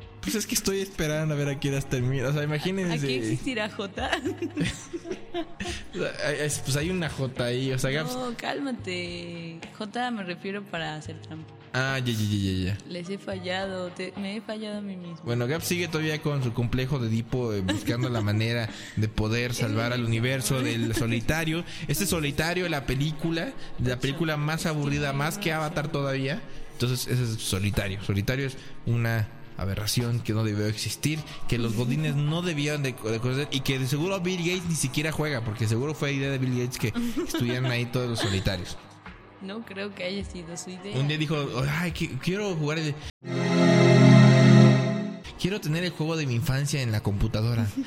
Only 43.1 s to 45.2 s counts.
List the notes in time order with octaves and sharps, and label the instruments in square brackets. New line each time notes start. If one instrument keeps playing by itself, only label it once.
[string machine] C3 F3 G#3 E5 A#6 C7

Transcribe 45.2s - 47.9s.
quiero tener el juego de mi infancia en la computadora.